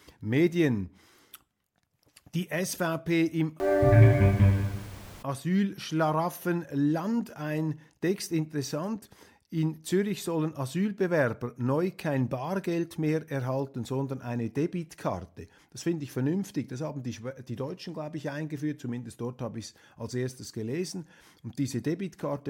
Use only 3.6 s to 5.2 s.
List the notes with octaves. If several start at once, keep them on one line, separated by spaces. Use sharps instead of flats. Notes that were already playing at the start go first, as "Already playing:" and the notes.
Already playing: D4 G4 D5 F5
C3
A2
C3
G2
G2